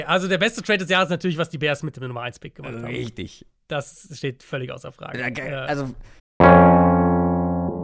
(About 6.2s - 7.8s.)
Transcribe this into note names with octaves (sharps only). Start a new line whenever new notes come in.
F2 C#4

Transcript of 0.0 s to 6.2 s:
Also der beste Trade des Jahres ist natürlich, was die Bears mit dem Nummer 1 Pick gemacht haben. Richtig. Das steht völlig außer Frage. Also